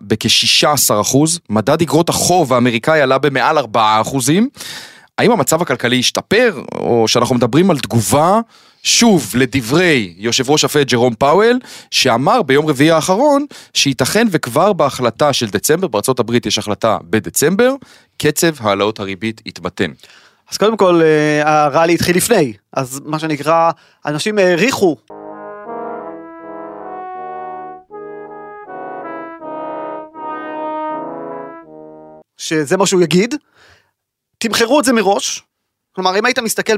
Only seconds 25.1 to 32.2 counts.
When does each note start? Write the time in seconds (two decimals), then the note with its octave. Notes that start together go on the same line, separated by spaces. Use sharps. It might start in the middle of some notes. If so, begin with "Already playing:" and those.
Already playing: G#2 D#3
25.29 G#3
25.66 G#2 E3 A#3
26.03 E4
26.41 G#2 E3
26.78 F#4
27.15 D#2 D#3
27.90 D#2 D#3 G#4
28.27 G#4
28.64 D#2 C#3 E3 F#4
29.02 E4
29.39 C#2 C#3 E3 D#4
30.14 C#2 B2 D#4
30.89 E2 C#3 E3
31.26 E4
31.63 D#2 D#3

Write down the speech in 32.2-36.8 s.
שזה מה שהוא יגיד, תמחרו את זה מראש, כלומר אם היית מסתכל